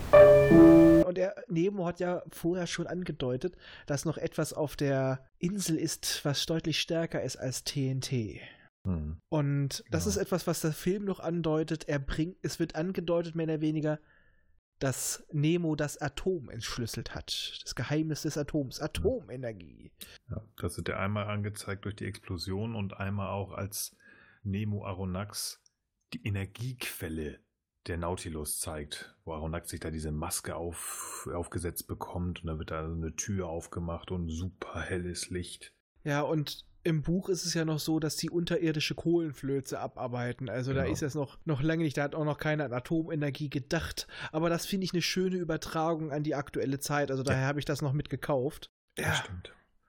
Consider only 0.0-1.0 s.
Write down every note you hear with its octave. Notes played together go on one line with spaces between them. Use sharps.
C#3 D5
E3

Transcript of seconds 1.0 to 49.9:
Und er, Nemo hat ja vorher schon angedeutet, dass noch etwas auf der Insel ist, was deutlich stärker ist als TNT. Mhm. Und das ja. ist etwas, was der Film noch andeutet. Er bringt, es wird angedeutet, mehr oder weniger, dass Nemo das Atom entschlüsselt hat. Das Geheimnis des Atoms. Atomenergie. Ja, das wird ja einmal angezeigt durch die Explosion und einmal auch als Nemo Aronnax die Energiequelle der Nautilus zeigt, wo Aronnax sich da diese Maske auf, aufgesetzt bekommt und dann wird da eine Tür aufgemacht und super helles Licht. Ja, und im Buch ist es ja noch so, dass die unterirdische Kohlenflöze abarbeiten. Also genau. da ist es noch, noch lange nicht, da hat auch noch keiner an Atomenergie gedacht. Aber das finde ich eine schöne Übertragung an die aktuelle Zeit. Also daher ja. habe ich das noch mitgekauft. Ja, ja, stimmt.